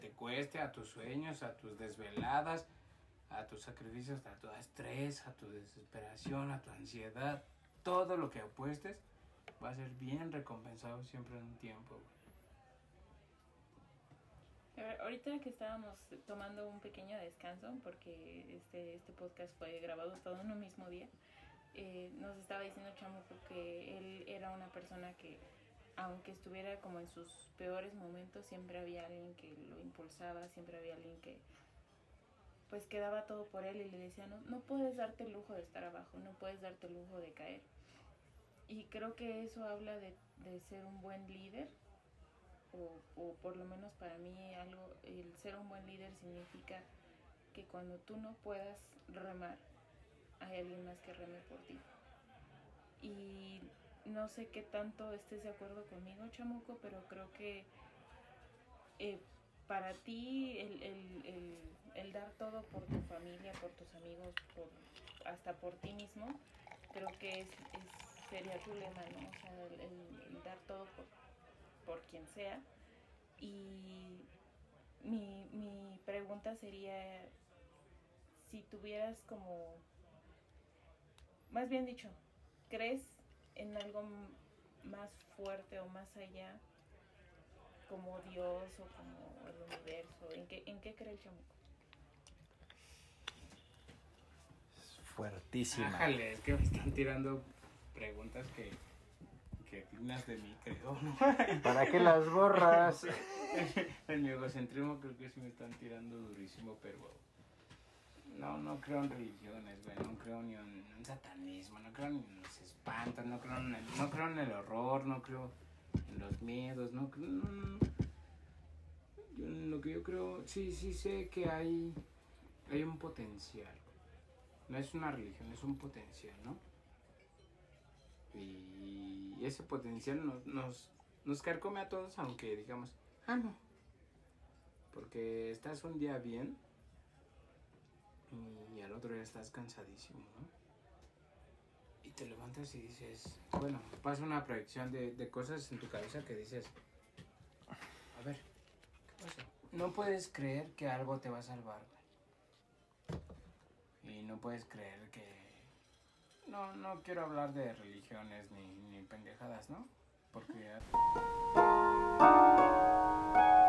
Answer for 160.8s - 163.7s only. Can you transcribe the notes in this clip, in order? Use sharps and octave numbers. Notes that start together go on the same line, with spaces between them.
A#5
A#4 A#5
G#3 F4 A#4 A5
D4 D#4 F4 F#5
C#5 F#5
F#5 G#5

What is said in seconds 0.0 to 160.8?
te cueste, a tus sueños, a tus desveladas, a tus sacrificios, a tu estrés, a tu desesperación, a tu ansiedad. Todo lo que apuestes va a ser bien recompensado siempre en un tiempo. A ahorita que estábamos tomando un pequeño descanso, porque este, este podcast fue grabado todo en un mismo día, eh, nos estaba diciendo Chamuco que él era una persona que, aunque estuviera como en sus peores momentos, siempre había alguien que lo impulsaba, siempre había alguien que pues quedaba todo por él y le decía, no, no puedes darte el lujo de estar abajo, no puedes darte el lujo de caer. Y creo que eso habla de, de ser un buen líder, o, o por lo menos para mí algo, el ser un buen líder significa que cuando tú no puedas remar, hay alguien más que reme por ti. Y no sé qué tanto estés de acuerdo conmigo, Chamuco, pero creo que eh, para ti el, el, el, el, dar todo por tu familia, por tus amigos, por, hasta por ti mismo, creo que es, es sería tu lema, ¿no? O sea, el, el dar todo por, por quien sea. Y mi, mi pregunta sería, si tuvieras como, más bien dicho, ¿crees en algo más fuerte o más allá, como Dios o como el universo? ¿En qué, en qué cree el chamuco? Es fuertísima. Ájale, es que me están tirando preguntas que, que dignas de mí, creo, ¿no? ¿Para qué las borras? en mi egocentrismo creo que sí me están tirando durísimo, pero no, no creo en religiones, güey. No creo ni en, en satanismo, no creo ni en los espantos, no creo en el, no creo en el horror, no creo en los miedos, no creo. No, no, no. Yo, en lo que yo creo, sí, sí sé que hay, hay un potencial. No es una religión, es un potencial, ¿no? Y ese potencial nos, nos, nos carcome a todos, aunque digamos, ah, no. Porque estás un día bien y al otro día estás cansadísimo, ¿no? Y te levantas y dices, bueno, pasa una proyección de, de cosas en tu cabeza que dices, a ver, ¿qué pasa? No puedes creer que algo te va a salvar, güey. Y no puedes creer que... No, no quiero hablar de religiones ni, ni pendejadas, ¿no? Porque